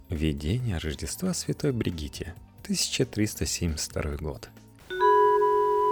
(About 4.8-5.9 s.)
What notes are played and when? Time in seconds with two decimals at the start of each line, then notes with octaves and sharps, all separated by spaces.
4.90 F#4
5.00 G#4 B5
5.40 B5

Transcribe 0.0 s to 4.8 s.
Видение Рождества Святой Бригите. 1372 год.